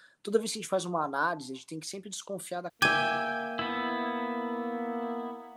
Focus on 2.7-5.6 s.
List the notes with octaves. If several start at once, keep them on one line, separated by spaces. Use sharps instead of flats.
A#3 E5 G5 G#5 D6 G#6 D#7
B3 E4